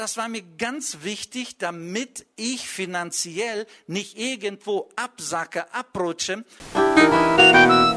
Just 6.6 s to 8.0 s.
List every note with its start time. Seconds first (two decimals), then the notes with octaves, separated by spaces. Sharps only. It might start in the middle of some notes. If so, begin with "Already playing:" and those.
6.75 D4 E4 G4
6.97 E3 D#4 A#4
7.11 E3 C#4 D#4 E4
7.38 E3 A#3 F#4 F7
7.53 B2 F#5 G5
7.68 E6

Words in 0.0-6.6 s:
das war mir ganz wichtig, damit ich finanziell nicht irgendwo absacke, abrutsche,